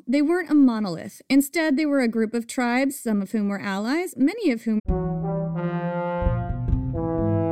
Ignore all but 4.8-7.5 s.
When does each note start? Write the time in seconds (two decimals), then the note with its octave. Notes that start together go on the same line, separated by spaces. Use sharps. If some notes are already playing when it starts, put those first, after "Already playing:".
4.88 E3 F#3
5.23 G3
5.57 F3
6.21 B2
6.26 A#2
6.49 B2
6.68 C#3
6.72 C3
6.95 A2 E3
7.18 G#2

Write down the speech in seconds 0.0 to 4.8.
They weren't a monolith. Instead, they were a group of tribes, some of whom were allies, many of whom